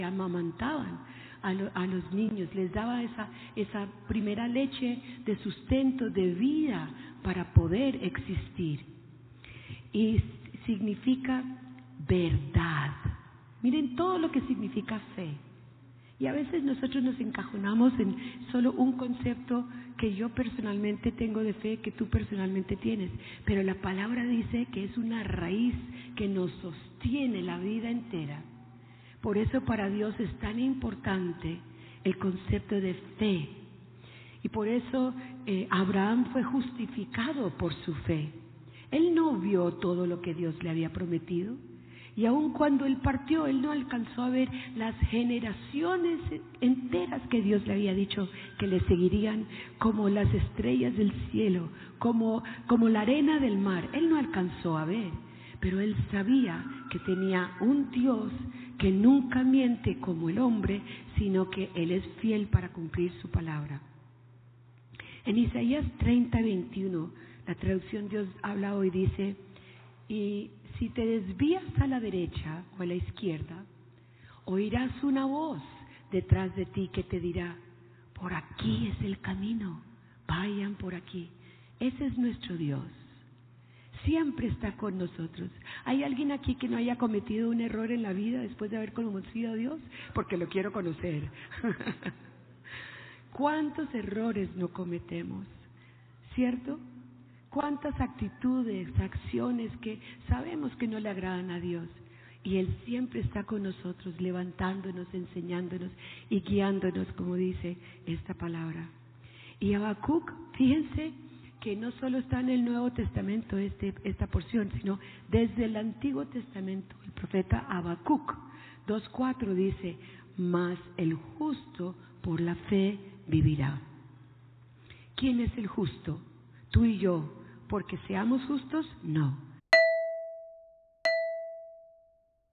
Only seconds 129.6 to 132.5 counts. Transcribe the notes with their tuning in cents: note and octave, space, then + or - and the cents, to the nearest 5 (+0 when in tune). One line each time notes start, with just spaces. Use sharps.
E5 -5
E5 +0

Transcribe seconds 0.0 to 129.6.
amamantaban a, a, los niños, les daba esa, esa primera leche de sustento, de vida para poder existir. Y significa verdad. Miren todo lo que significa fe. Y a veces nosotros nos encajonamos en solo un concepto que yo personalmente tengo de fe, que tú personalmente tienes. Pero la palabra dice que es una raíz que nos sostiene la vida entera. Por eso para Dios es tan importante el concepto de fe. Y por eso eh, Abraham fue justificado por su fe. Él no vio todo lo que Dios le había prometido. Y aun cuando él partió, él no alcanzó a ver las generaciones enteras que Dios le había dicho que le seguirían como las estrellas del cielo, como, como la arena del mar. Él no alcanzó a ver, pero él sabía que tenía un Dios que nunca miente como el hombre, sino que él es fiel para cumplir su palabra. En Isaías 30, 21, la traducción Dios habla hoy, dice, y si te desvías a la derecha o a la izquierda, oirás una voz detrás de ti que te dirá, por aquí es el camino, vayan por aquí. Ese es nuestro Dios. Siempre está con nosotros. ¿Hay alguien aquí que no haya cometido un error en la vida después de haber conocido a Dios? Porque lo quiero conocer. ¿Cuántos errores no cometemos? ¿Cierto? Cuántas actitudes, acciones que sabemos que no le agradan a Dios. Y Él siempre está con nosotros, levantándonos, enseñándonos y guiándonos, como dice esta palabra. Y Habacuc, fíjense que no solo está en el Nuevo Testamento este, esta porción, sino desde el Antiguo Testamento, el profeta Habacuc 2.4 dice, mas el justo por la fe vivirá. ¿Quién es el justo? Tú y yo, porque seamos justos, no,